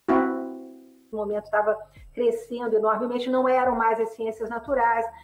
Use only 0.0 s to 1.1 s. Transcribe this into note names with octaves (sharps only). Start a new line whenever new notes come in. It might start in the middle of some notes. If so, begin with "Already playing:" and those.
C4 E4 F#4